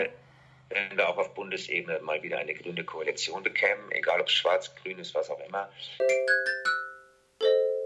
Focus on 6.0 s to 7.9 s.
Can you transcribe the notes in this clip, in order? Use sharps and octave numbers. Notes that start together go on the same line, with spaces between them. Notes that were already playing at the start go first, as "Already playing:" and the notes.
Already playing: G4 C5 E5
C7 D7
F#6 G#6
G6 A6
E6 F#6
A4 C5 D#5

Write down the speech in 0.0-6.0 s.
Äh, wenn wir auch auf Bundesebene mal wieder eine grüne Koalition bekämen, egal ob es schwarz-grün ist, was auch immer.